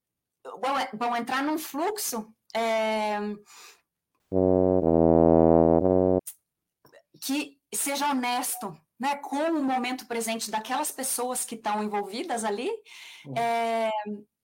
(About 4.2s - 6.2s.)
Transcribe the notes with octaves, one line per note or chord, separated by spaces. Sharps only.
F#2
E2
F#2